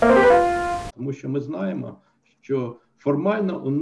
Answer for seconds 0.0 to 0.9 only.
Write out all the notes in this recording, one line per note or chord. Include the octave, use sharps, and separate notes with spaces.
A#3
C4
G4
B4
F4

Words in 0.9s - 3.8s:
тому що ми знаємо, що Формально